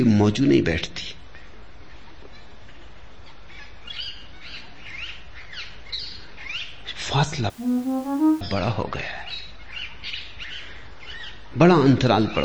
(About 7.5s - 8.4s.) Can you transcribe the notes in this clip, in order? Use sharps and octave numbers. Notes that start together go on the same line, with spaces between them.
A#3
B3
C4
C#4
D#4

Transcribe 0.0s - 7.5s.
मौजू नहीं बैठती। फासला